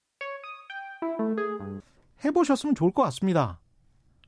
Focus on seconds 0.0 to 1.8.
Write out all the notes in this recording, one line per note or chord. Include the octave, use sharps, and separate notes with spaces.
C#5
D#6
G5
E4
A3
G#4
G2